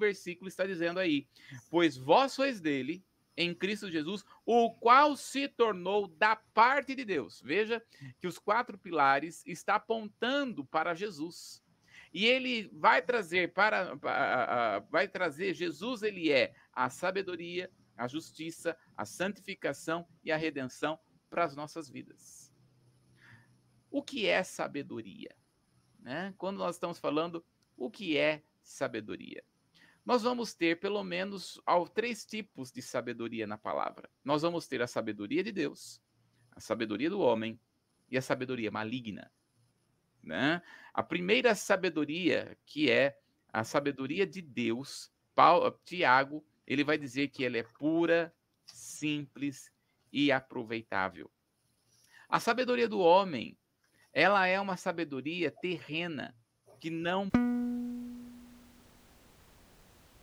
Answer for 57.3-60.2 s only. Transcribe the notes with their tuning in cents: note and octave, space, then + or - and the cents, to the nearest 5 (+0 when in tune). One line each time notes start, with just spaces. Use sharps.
B3 -30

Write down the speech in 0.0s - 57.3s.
versículo está dizendo aí: Pois vós sois dele, em Cristo Jesus, o qual se tornou da parte de Deus. Veja que os quatro pilares está apontando para Jesus. E ele vai trazer para, vai trazer Jesus, ele é a sabedoria, a justiça, a santificação e a redenção para as nossas vidas. O que é sabedoria? Né? Quando nós estamos falando o que é sabedoria? Nós vamos ter pelo menos três tipos de sabedoria na palavra. Nós vamos ter a sabedoria de Deus, a sabedoria do homem e a sabedoria maligna. Né? A primeira sabedoria, que é a sabedoria de Deus, Paulo, Tiago, ele vai dizer que ela é pura, simples e aproveitável. A sabedoria do homem, ela é uma sabedoria terrena que não